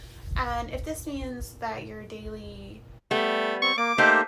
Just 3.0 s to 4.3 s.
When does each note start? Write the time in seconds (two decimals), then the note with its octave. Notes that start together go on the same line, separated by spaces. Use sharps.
3.11 G3 A3 B3
3.62 C4 C#6
3.78 A#3 D6
3.98 A3 A#3 D#4 G4 C5 E5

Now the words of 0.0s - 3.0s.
And if this means that your daily